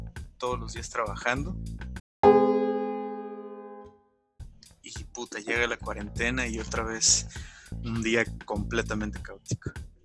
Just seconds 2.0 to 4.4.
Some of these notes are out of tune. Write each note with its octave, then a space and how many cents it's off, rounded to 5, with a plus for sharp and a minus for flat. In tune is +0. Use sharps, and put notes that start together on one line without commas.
G#3 +35 C4 -40 G#4 -30